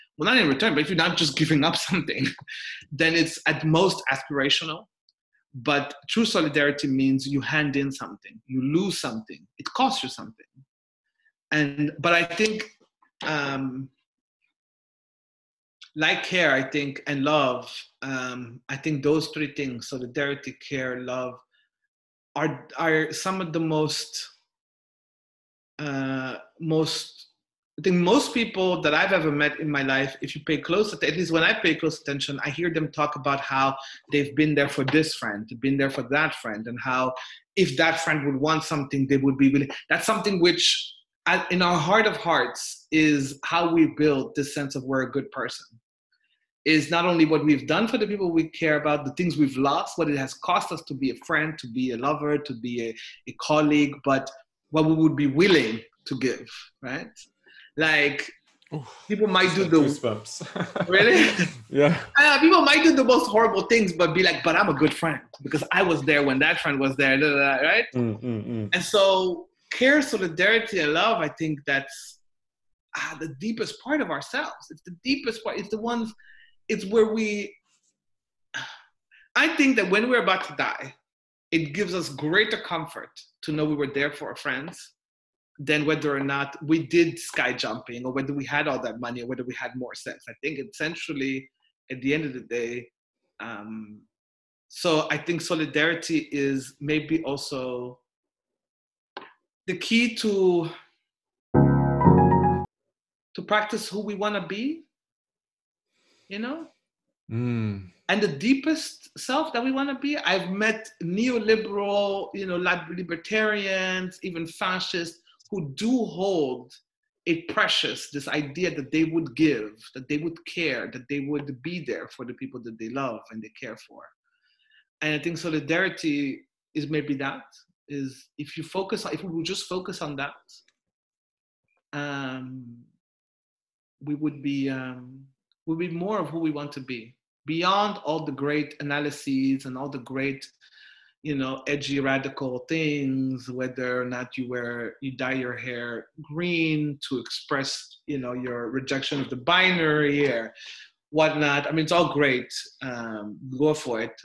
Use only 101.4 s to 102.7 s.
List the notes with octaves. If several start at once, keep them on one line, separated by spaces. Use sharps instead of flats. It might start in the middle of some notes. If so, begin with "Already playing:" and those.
C#2 C#3 F3 B3
B5
F2 C#3 F#3 A#3 A#5
G#5
A#5
G#5